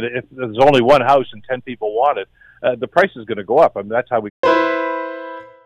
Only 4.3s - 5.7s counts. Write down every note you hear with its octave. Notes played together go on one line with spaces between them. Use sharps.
E4 B4 C5